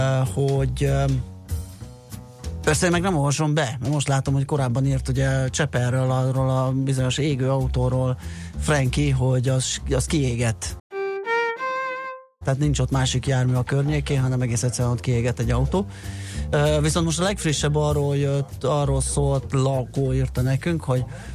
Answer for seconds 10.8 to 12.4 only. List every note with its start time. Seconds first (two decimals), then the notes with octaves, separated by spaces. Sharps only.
10.92 G4
11.26 A#4
11.59 C5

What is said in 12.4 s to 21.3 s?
Tehát nincs ott másik jármű a környékén, hanem egész egyszerűen ott kiégett egy autó. Viszont most a legfrissebb arról jött, arról szólt, Lakó írta nekünk, hogy